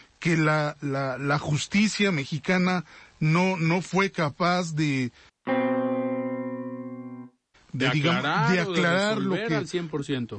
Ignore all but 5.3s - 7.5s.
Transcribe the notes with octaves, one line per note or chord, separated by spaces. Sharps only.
B2 C4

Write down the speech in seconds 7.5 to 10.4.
de, de digamos, de aclarar de lo que, al 100%.